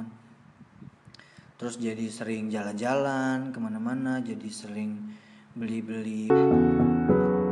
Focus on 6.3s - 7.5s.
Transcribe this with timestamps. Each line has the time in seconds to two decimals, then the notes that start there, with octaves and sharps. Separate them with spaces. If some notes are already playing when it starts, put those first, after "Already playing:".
Already playing: C#3 F#4 A4
6.51 E2
6.80 E2
7.08 F#3 G#4 B4